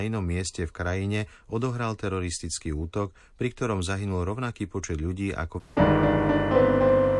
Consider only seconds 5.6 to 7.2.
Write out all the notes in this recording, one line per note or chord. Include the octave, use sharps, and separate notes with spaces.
G1 G2 D#3 G#3 D4
D4
D4
C4
B3
C4